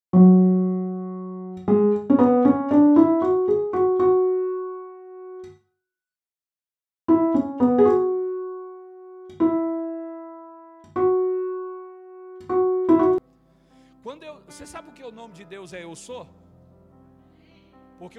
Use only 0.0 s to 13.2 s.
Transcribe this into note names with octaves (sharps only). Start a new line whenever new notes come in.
F#3
G#3
C#4
B3
C#4
D4
E4
F#4
G#4
F#4
F#4
E4
C#4
B3
G#4
F#4
E4
F#4
F#4
E4
F#4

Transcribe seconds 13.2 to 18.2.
Quando eu, você sabe o que o nome de Deus é eu sou? Porque